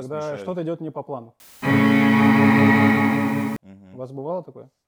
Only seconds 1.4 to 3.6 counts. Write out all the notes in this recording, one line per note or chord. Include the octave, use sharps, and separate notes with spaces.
A2 C#3